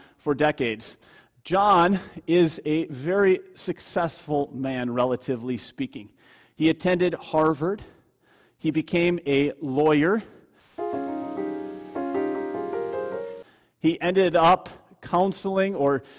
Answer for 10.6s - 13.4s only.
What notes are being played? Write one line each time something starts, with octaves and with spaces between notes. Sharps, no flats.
F4 G#4
C#4 F4
D#4
D#4
D#4 G4
C#4 F4
D#4 G4
D#4 G4
F4 G#4
G4 A#4
G#4 C5
A#4 C#5